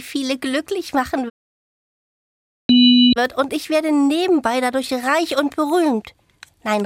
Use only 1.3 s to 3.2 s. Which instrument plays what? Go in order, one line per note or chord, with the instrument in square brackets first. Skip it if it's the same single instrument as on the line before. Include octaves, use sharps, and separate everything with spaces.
[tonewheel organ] B3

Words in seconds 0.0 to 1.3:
viele glücklich machen